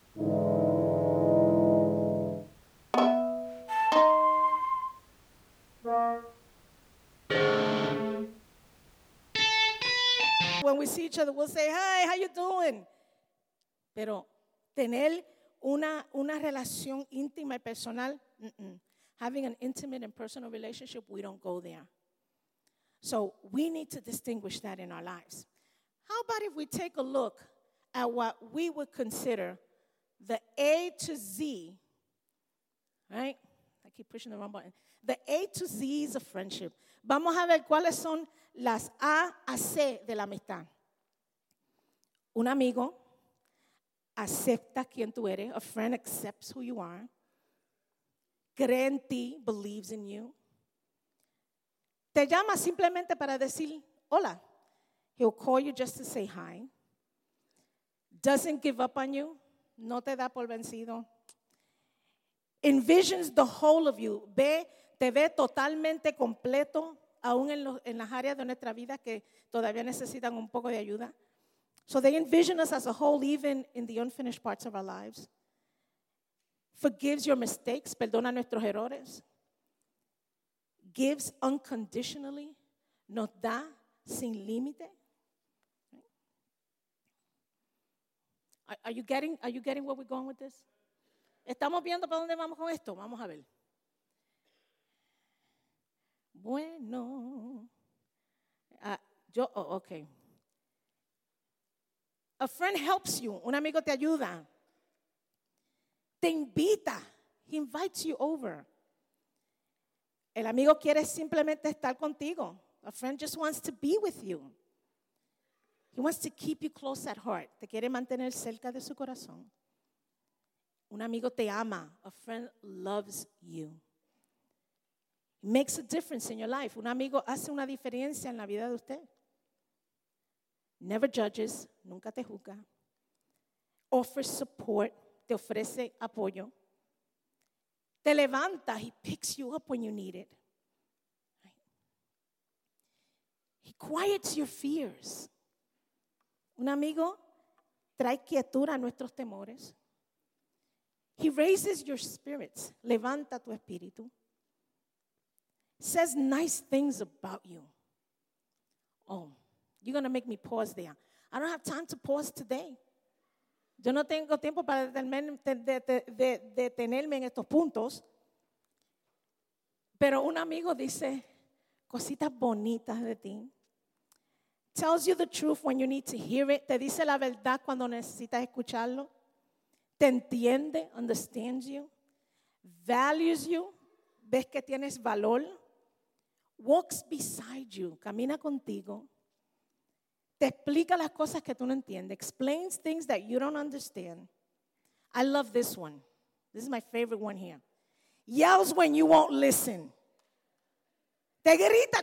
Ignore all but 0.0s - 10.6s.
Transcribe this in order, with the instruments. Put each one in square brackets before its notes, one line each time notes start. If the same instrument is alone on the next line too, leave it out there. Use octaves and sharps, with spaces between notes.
[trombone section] G#2 D3 E3 G#3 D#4 E4
[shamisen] B3 E5
[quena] A5
[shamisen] D#4 [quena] C6
[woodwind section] A#3
[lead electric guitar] D3 D#3 [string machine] A3 [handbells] G#4 C5 A6
[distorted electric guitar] A4
B4
A5
F3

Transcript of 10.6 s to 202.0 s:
When we see each other, we'll say, hi, how you doing? Pero tener una, una relación íntima y personal, mm -mm. having an intimate and personal relationship, we don't go there. So we need to distinguish that in our lives. How about if we take a look at what we would consider the A to Z, right? I keep pushing the wrong button. The A to Z's of friendship. Vamos a ver cuáles son las A a C de la amistad. Un amigo acepta quien tú eres. A friend accepts who you are. Cree en ti, believes in you. Te llama simplemente para decir hola. He'll call you just to say hi doesn't give up on you, no te da por vencido. Envisions the whole of you, ve, te ve totalmente completo, aún en, lo, en las áreas de nuestra vida que todavía necesitan un poco de ayuda. So they envision us as a whole, even in the unfinished parts of our lives. Forgives your mistakes, perdona nuestros errores. Gives unconditionally, nos da sin límite. Are, you getting, where we're going with this? ¿Estamos viendo para dónde vamos con esto? Vamos a ver. Bueno. Uh, yo, oh, ok. A friend helps you. Un amigo te ayuda. Te invita. He invites you over. El amigo quiere simplemente estar contigo. A friend just wants to be with you. He wants to keep you close at heart. Te quiere mantener cerca de su corazón. Un amigo te ama. A friend loves you. He makes a difference in your life. Un amigo hace una diferencia en la vida de usted. Never judges, nunca te juzga. Offers support, te ofrece apoyo. Te levanta. He picks you up when you need it. He quiets your fears. Un amigo trae quietud a nuestros temores. He raises your spirits. Levanta tu espíritu. Says nice things about you. Oh, you're going to make me pause there. I don't have time to pause today. Yo no tengo tiempo para detenerme en estos puntos. Pero un amigo dice cositas bonitas de ti. Tells you the truth when you need to hear it. Te dice la verdad cuando necesitas escucharlo. Te entiende, understands you. Values you. Ves que tienes valor. Walks beside you. Camina contigo te explica las cosas que tú no entiendes. Explains things that you don't understand. I love this one. This is my favorite one here. Yells when you won't listen. Te grita